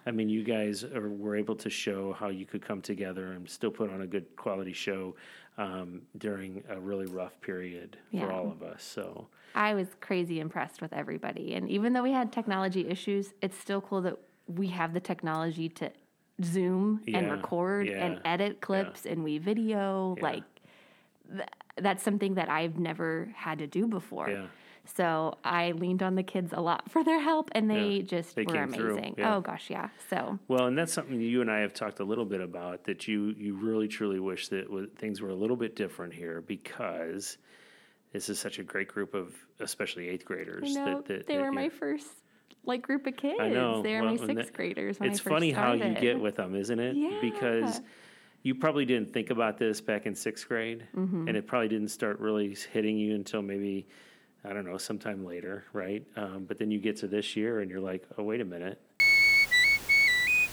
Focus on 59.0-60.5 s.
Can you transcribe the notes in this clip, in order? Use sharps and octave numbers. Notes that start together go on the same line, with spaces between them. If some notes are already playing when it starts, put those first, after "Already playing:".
Already playing: C#7
B6
C#7
C#7
B6
D#7